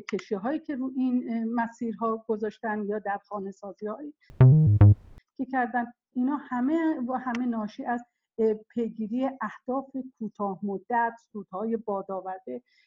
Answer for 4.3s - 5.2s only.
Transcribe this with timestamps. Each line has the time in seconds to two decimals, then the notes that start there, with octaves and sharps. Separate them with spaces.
4.40 C3
4.52 D#3
4.67 G#2
4.81 G#2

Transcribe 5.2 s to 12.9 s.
که کردن اینا همه و همه ناشی از پیگیری اهداف کوتاه مدت سودهای بادآورده